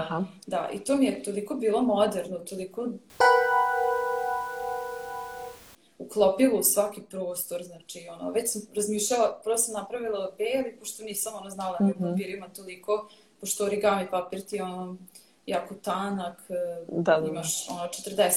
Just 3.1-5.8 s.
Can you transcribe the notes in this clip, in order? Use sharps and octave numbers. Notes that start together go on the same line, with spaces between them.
A#4 B4 F#5 G5 B5 F#6